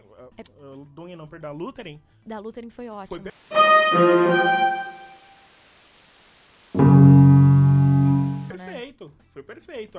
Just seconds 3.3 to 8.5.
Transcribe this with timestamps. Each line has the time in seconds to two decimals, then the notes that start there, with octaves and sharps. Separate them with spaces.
3.54 D#5
3.92 F3
4.30 G5
6.75 F#2 C#3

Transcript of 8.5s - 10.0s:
perfeito, foi perfeito.